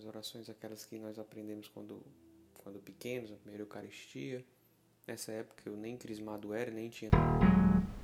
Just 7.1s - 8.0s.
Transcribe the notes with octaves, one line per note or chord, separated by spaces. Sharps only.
D#1
D#1 F#3 G#3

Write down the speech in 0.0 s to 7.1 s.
orações aquelas que nós aprendemos quando, quando pequenos, a primeira Eucaristia. Nessa época eu nem crismado era, nem tinha